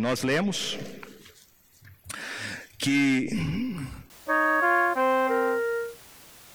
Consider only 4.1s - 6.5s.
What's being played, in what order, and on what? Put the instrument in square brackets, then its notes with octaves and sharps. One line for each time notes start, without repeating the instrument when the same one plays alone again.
[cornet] D#4 [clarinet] C#5
[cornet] F4
[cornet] C4 [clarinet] C5
[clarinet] A#4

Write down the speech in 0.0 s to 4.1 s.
nós lemos, que